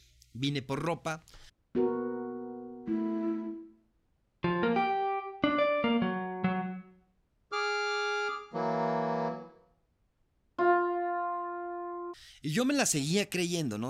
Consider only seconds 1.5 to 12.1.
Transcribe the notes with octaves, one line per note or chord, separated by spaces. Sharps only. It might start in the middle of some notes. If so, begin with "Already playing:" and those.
B3 F#4 A#4
A3 E4
F3
A#3
G4
D4
D5
A#3
F#3
F#3
G#4 D6 F6
E3 F#3 A#3
F4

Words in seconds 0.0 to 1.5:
vine por ropa.